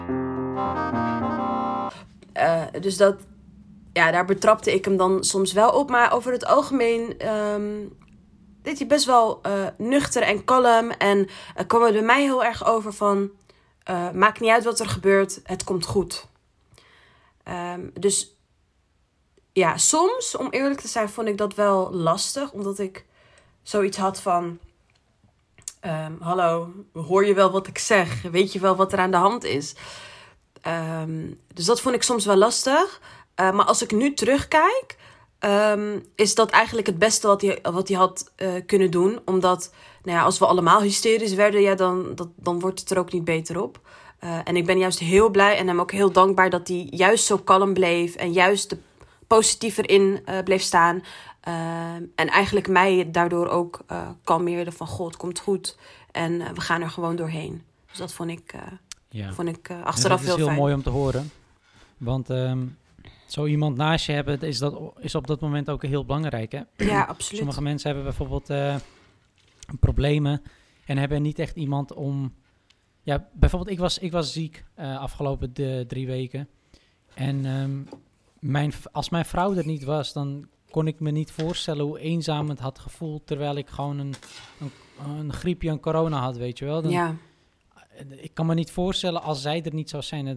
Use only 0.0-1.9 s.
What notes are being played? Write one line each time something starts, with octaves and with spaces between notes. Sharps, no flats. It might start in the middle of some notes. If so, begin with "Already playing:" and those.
Already playing: F2
C3
C3
G3 C4
F2
A#3 D#4
A#2 A#3 D#4
A#1 C4
D#4
G3 C4
A#2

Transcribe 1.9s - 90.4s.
Uh, dus dat. Ja, daar betrapte ik hem dan soms wel op. Maar over het algemeen. Um, deed hij best wel uh, nuchter en kalm. En kwam het bij mij heel erg over van... Maakt niet uit wat er gebeurt, het komt goed. Um, dus ja, soms, om eerlijk te zijn, vond ik dat wel lastig. Omdat ik zoiets had van... Um, hallo, hoor je wel wat ik zeg? Weet je wel wat er aan de hand is? Um, dus dat vond ik soms wel lastig. maar als ik nu terugkijk... Um, is dat eigenlijk het beste wat hij, wat hij had uh, kunnen doen. Omdat, nou ja, als we allemaal hysterisch werden, ja, dan, dan wordt het er ook niet beter op. Uh, en ik ben juist heel blij en hem ook heel dankbaar dat hij juist zo kalm bleef. En juist de positiever in uh, bleef staan. Uh, en eigenlijk mij daardoor ook kalmeerde van, god, komt goed. En we gaan er gewoon doorheen. Dus dat vond ik, ja. vond ik achteraf heel fijn. Dat is heel mooi om te horen. Want... Um zo iemand naast je hebben, is, dat, is op dat moment ook heel belangrijk. Hè? Ja, absoluut. Sommige mensen hebben bijvoorbeeld problemen en hebben niet echt iemand om. Ja, bijvoorbeeld, ik was, ik was ziek afgelopen de, drie weken. En um, mijn, als mijn vrouw er niet was, dan kon ik me niet voorstellen hoe eenzaam het had gevoeld. Terwijl ik gewoon een, een, een griepje, een corona had, weet je wel. Dan, ja ik kan me niet voorstellen als zij er niet zou zijn.